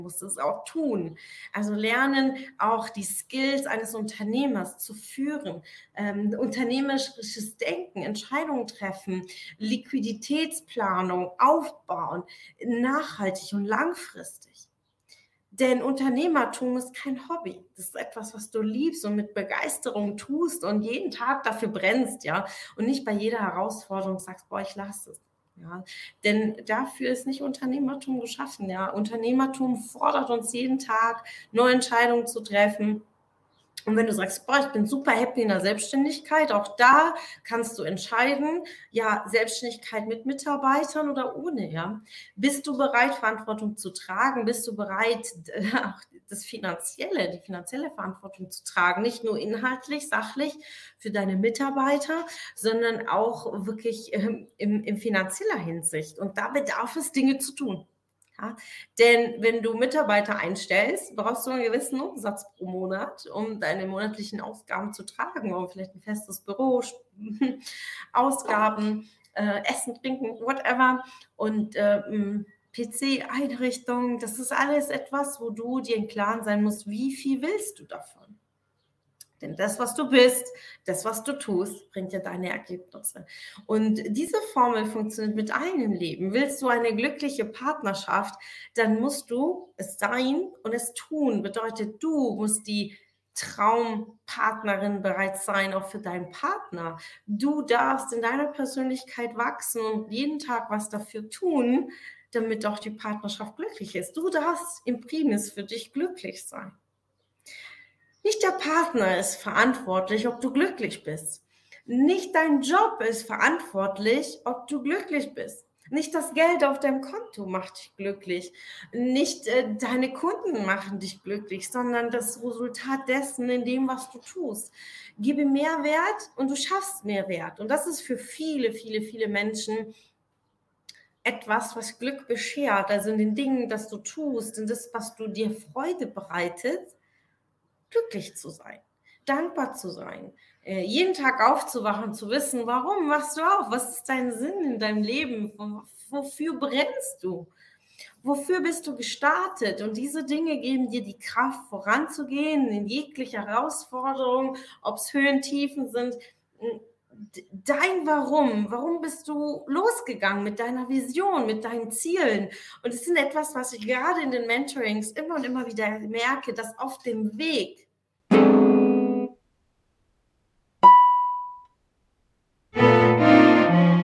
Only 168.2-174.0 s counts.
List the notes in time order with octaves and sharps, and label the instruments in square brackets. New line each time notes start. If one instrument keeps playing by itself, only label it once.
[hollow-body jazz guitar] G#3 B3 C4 D4 G#4 A4
[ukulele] B5
[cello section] A#2 A3 B3 A4
A#3 C4 D4 D#4 F4
F3 C#4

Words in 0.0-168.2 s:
musst es auch tun. Also lernen, auch die Skills eines Unternehmers zu führen, ähm, unternehmerisches Denken, Entscheidungen treffen, Liquiditätsplanung aufbauen, nachhaltig und langfristig. Denn Unternehmertum ist kein Hobby. Das ist etwas, was du liebst und mit Begeisterung tust und jeden Tag dafür brennst, ja. Und nicht bei jeder Herausforderung sagst, boah, ich lasse es. Ja, denn dafür ist nicht Unternehmertum geschaffen. Ja, Unternehmertum fordert uns jeden Tag, neue Entscheidungen zu treffen, und wenn du sagst, boah, ich bin super happy in der Selbstständigkeit, auch da kannst du entscheiden, ja, Selbstständigkeit mit Mitarbeitern oder ohne, ja. Bist du bereit, Verantwortung zu tragen? Bist du bereit, auch das Finanzielle, die finanzielle Verantwortung zu tragen? Nicht nur inhaltlich, sachlich für deine Mitarbeiter, sondern auch wirklich ähm, in, in finanzieller Hinsicht. Und da bedarf es Dinge zu tun. Ja, denn wenn du Mitarbeiter einstellst, brauchst du einen gewissen Umsatz pro Monat, um deine monatlichen Ausgaben zu tragen, um vielleicht ein festes Büro, Ausgaben, äh, Essen, Trinken, whatever. Und äh, PC-Einrichtung, das ist alles etwas, wo du dir im Klaren sein musst, wie viel willst du davon? Denn das, was du bist, das, was du tust, bringt ja deine Ergebnisse. Und diese Formel funktioniert mit allen Leben. Willst du eine glückliche Partnerschaft, dann musst du es sein und es tun. Bedeutet, du musst die Traumpartnerin bereits sein, auch für deinen Partner. Du darfst in deiner Persönlichkeit wachsen und jeden Tag was dafür tun, damit auch die Partnerschaft glücklich ist. Du darfst im Primis für dich glücklich sein. Nicht der Partner ist verantwortlich, ob du glücklich bist. Nicht dein Job ist verantwortlich, ob du glücklich bist. Nicht das Geld auf deinem Konto macht dich glücklich. Nicht äh, deine Kunden machen dich glücklich, sondern das Resultat dessen in dem, was du tust. Gebe mehr Wert und du schaffst mehr Wert. Und das ist für viele, viele, viele Menschen etwas, was Glück beschert. Also in den Dingen, das du tust, in das, was du dir Freude bereitet, glücklich zu sein, dankbar zu sein, äh, jeden Tag aufzuwachen, zu wissen, warum machst du auf, was ist dein Sinn in deinem Leben, wofür brennst du, wofür bist du gestartet? Und diese Dinge geben dir die Kraft voranzugehen in jeglicher Herausforderung, ob es Höhen, Tiefen sind, dein Warum, warum bist du losgegangen mit deiner Vision, mit deinen Zielen? Und es ist etwas, was ich gerade in den Mentorings immer und immer wieder merke, dass auf dem Weg